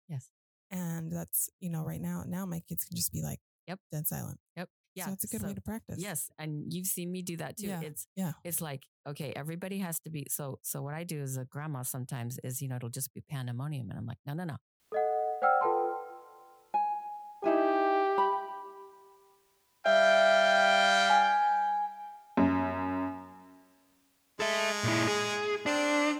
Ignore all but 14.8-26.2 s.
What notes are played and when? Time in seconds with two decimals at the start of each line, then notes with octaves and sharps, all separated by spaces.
14.92 A4 D#5 F#5
15.42 C5 D5 F#5 G5 E6 F6
15.61 F4 A4 B4 G5 A5 C6
16.74 G#5
17.44 D#4 E4 G4 G#5
18.18 B5
19.86 G3 E5 F5 G5
21.10 G#5
22.37 F#2
24.40 G#3 A4 E5
24.84 A#2 E4
25.08 G#4
25.66 C4 D4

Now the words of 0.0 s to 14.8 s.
Yes. And that's, you know, right now, now my kids can just be like, Yep. dead silent. Yep. Yeah. So it's a good So- way to practice. Yes, and you've seen me do that too. Yeah, It's yeah. It's like okay, everybody has to be. So so what I do as a grandma sometimes is you know it'll just be pandemonium, and I'm like no no no,